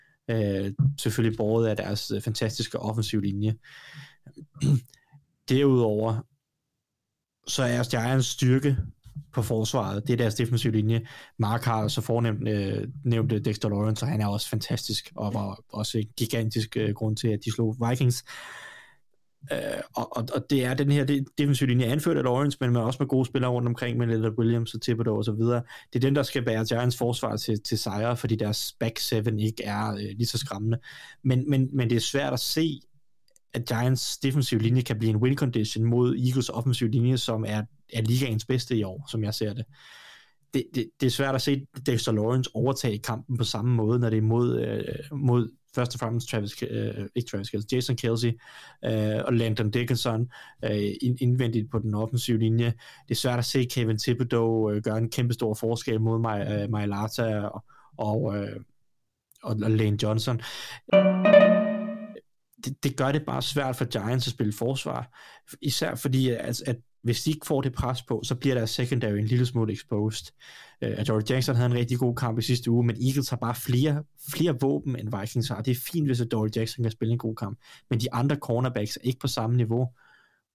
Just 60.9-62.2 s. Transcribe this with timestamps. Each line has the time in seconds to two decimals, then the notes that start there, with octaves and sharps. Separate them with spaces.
60.93 F#3 D5
61.25 A3 D#5
61.33 D5
61.40 D#5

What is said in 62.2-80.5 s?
Det, det gør det bare svært for Giants at spille forsvar, især fordi at, at hvis de ikke får det pres på, så bliver deres secondary en lille smule exposed. Øh, at George Jackson havde en rigtig god kamp i sidste uge, men Eagles har bare flere, flere våben, end Vikings har. Det er fint, hvis George Jackson kan spille en god kamp, men de andre cornerbacks er ikke på samme niveau,